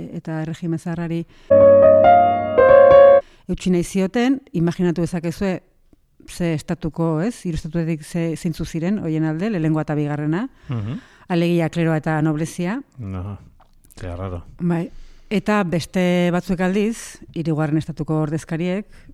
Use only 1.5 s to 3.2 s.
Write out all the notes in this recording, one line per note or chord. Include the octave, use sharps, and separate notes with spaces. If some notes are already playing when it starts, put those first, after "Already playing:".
Already playing: G2 A#3 C#4 C#5 D#5
C#5
D#5
F5
C5
C#5
C#5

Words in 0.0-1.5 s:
eta erregimezarrari